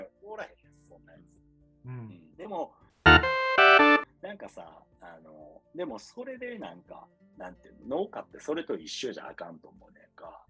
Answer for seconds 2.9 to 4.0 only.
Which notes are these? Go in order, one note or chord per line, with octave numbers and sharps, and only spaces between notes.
D#2 F4 A4 F#5 A#5 F6
C5
G4 D5 E5 F#5
D4 A4